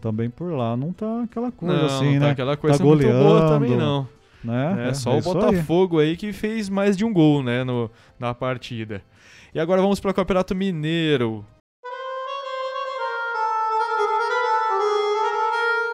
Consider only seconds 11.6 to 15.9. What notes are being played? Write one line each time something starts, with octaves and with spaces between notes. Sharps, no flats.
B4
C5
C#5
C5
C5
C#5
C5
A#4
A4
A4
A#4
A4
G#4
A4
A#4
B4
A4
G4
G#4
A4
A#4
A4
A#4